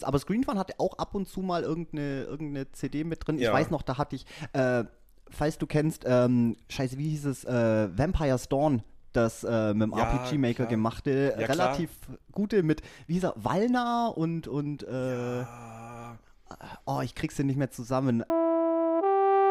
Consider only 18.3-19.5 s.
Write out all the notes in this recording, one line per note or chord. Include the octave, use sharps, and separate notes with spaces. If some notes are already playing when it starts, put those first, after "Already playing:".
Already playing: E4
G4